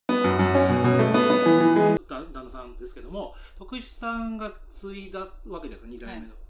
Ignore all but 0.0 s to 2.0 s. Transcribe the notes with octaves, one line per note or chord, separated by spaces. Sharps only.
B3
F#2
F#2
C#4
B2
B2
A3
B3
B3
E3
E3
G#3